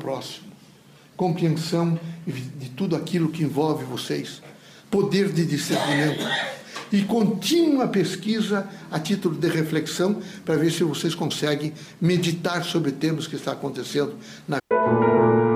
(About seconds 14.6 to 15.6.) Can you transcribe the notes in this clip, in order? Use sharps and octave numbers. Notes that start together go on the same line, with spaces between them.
A3 B4
A#2
A3 A#4
A#2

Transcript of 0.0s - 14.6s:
próximo, compreensão de tudo aquilo que envolve vocês, poder de discernimento e contínua pesquisa a título de reflexão para ver se vocês conseguem meditar sobre temas que está acontecendo na